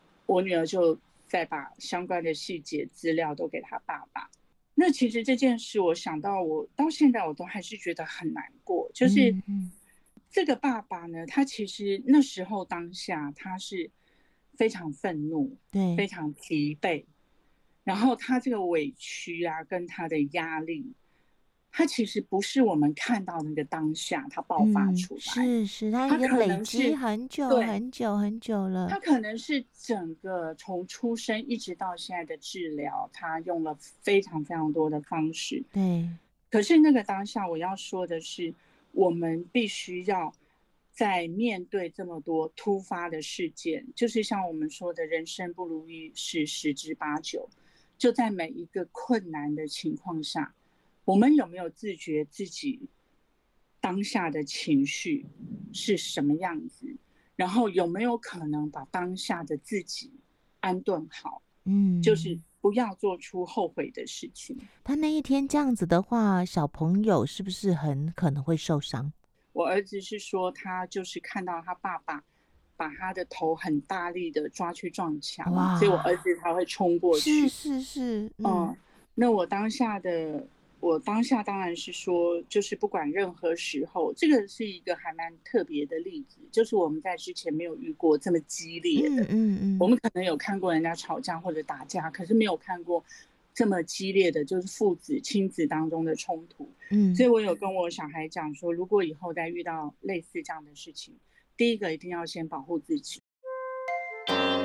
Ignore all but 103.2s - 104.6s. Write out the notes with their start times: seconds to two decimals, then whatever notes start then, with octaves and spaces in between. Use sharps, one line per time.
103.44 C5
103.88 F5 C7
104.10 A4
104.28 F#2 G#3 C4 G4 C5